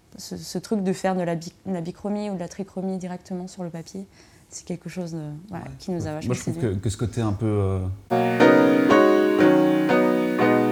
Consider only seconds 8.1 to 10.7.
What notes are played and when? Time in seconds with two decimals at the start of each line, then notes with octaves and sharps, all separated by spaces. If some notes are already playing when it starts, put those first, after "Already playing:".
Already playing: B2 F#3 A#3
8.40 C#3 F#3 B3 D#4 A#4
8.89 G#3 D#4 F#4 C#5
9.39 D#3 F#3 C#4
9.89 F#3 B3 D#4
10.38 B2 G#3 B3 D#4